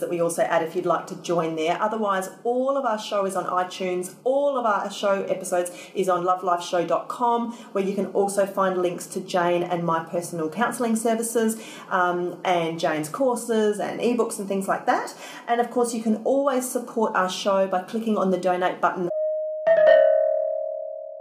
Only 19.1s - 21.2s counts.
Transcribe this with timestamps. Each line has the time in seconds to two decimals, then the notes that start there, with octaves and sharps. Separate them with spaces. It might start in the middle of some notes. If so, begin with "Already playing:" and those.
Already playing: D#5
19.67 E5
19.77 D#5
19.87 C#5 E5